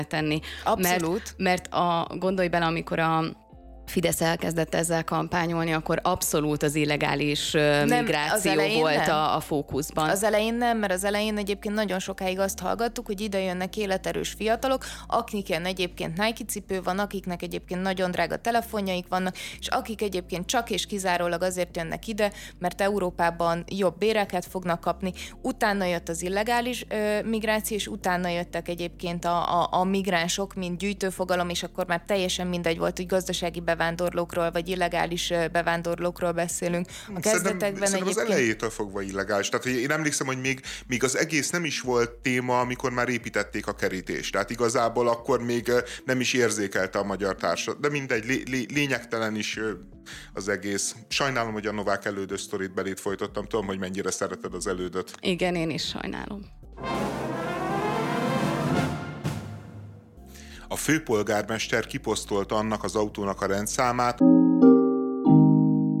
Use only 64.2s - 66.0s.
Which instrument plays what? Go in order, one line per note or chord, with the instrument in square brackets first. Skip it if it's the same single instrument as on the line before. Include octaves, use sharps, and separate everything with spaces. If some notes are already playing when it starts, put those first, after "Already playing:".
Already playing: [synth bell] F3 C4 D#4 G#4 C#5
C4 G4 A#4
D#3 G#3 C4 D#4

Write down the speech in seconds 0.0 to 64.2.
tenni. Abszolút. Mert, mert a, gondolj bele, amikor a Fidesz elkezdett ezzel kampányolni, akkor abszolút az illegális nem, migráció az volt a, a fókuszban. Az elején nem, mert az elején egyébként nagyon sokáig azt hallgattuk, hogy ide jönnek életerős fiatalok, akiknek egyébként Nike cipő van, akiknek egyébként nagyon drága telefonjaik vannak, és akik egyébként csak és kizárólag azért jönnek ide, mert Európában jobb béreket fognak kapni. Utána jött az illegális ö, migráció, és utána jöttek egyébként a, a, a migránsok, mint gyűjtőfogalom, és akkor már teljesen mindegy volt, hogy gazdasági be bevándorlókról, vagy illegális bevándorlókról beszélünk. A kezdetekben egyébként... az elejétől fogva illegális. Tehát én emlékszem, hogy még, még az egész nem is volt téma, amikor már építették a kerítést. Tehát igazából akkor még nem is érzékelte a magyar társadalom. De mindegy, lé, lé, lényegtelen is az egész. Sajnálom, hogy a Novák elődös sztorit belét folytottam. Tudom, hogy mennyire szereted az elődöt. Igen, én is sajnálom. A főpolgármester kiposztolta annak az autónak a rendszámát,